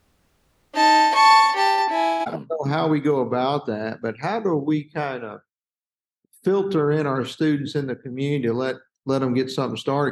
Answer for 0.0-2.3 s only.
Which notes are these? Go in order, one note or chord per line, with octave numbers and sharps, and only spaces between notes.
D#4 A5
A5 C#6
G4 A5
E4 G#5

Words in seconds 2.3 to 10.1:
I don't know how we go about that, but how do we kind of filter in our students in the community to let let them get something started.